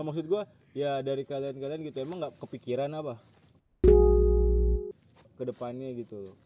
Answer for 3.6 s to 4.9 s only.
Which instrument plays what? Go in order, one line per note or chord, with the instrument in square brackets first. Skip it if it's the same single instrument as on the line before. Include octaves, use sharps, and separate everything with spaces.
[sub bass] A#1 [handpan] F#4 G#4